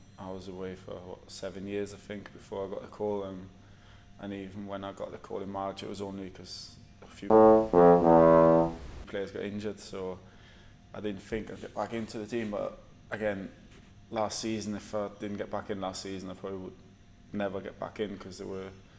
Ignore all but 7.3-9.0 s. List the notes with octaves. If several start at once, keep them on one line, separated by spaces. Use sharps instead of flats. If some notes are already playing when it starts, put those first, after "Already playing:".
Already playing: A2
F2
E2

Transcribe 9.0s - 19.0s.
players got injured, so I didn't think I'd get back into the team. But again, last season, if I didn't get back in last season, I probably would never get back in because there were